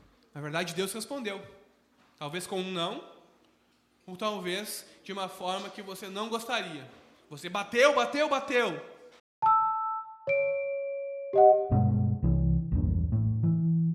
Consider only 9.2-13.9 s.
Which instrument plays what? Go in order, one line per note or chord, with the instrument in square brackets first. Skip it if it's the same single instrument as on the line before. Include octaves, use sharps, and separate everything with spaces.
[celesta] A5 E6
C#5 D7
G4 D#5 F#5
[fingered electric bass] G2 B2 G#3
C2 E3
A#1 E2 G2
A2
E3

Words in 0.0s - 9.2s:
Na verdade, Deus respondeu. Talvez com um não, ou talvez de uma forma que você não gostaria. Você bateu, bateu, bateu,